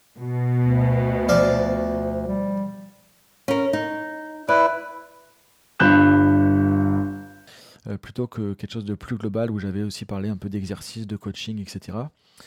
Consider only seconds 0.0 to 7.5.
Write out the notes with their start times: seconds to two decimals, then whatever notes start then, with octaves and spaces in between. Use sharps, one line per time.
0.18 B2
0.59 D2
1.29 F3 D5 F5
2.27 G3
3.48 C#4 A#4
3.73 D#4
4.48 E4 B4 D5
5.79 G1 G2 B5 F#6 G6 E7